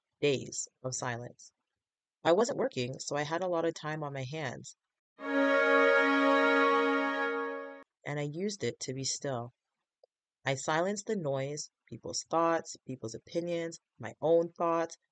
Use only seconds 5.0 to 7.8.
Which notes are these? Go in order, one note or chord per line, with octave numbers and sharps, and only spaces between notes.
C#4 A#4 C#5 D#5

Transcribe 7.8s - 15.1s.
and I used it to be still. I silenced the noise, people's thoughts, people's opinions, my own thoughts,